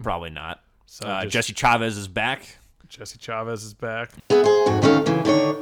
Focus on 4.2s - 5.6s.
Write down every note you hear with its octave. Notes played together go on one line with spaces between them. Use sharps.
B3 G#4 B4 E5
G#4 C5
F2 G#2 F#4 C#5
D2 D#3 C#4 E4 A4 F5
F#2 C#3 E3
D3 D#3 D4 C#5